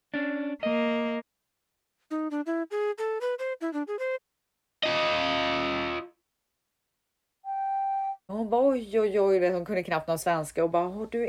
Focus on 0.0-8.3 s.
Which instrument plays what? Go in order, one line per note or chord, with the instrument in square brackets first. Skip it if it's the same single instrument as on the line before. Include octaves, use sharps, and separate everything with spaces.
[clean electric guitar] C#4 D4
[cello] A#3 [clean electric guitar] D#5
[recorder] D#4
D4
E4
G#4
A4
B4
C5
E4
D4
G#4
C5
[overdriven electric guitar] F4 D#5
[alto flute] G5